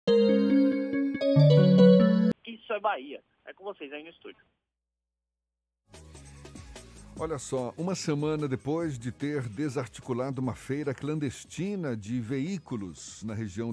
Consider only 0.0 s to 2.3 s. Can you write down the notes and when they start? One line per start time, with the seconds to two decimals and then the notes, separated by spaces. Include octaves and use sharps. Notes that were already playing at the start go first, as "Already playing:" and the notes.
0.07 G#3 A#4 C5
0.29 C#4
0.50 C#4
0.72 C#4
0.93 C#4
1.14 C#4
1.21 C#5 D#5
1.36 D3 D5
1.50 B4 C#5
1.57 F#3
1.78 F#3 B4 C#5
2.00 A3